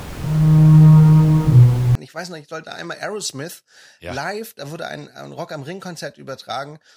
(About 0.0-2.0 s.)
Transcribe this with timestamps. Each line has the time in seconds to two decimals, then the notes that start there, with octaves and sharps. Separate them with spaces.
0.21 D#3
1.48 B2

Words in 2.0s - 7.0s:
Und ich weiß noch, ich sollte einmal Aerosmith Ja. live, da wurde ein, ein Rock am Ring Konzert übertragen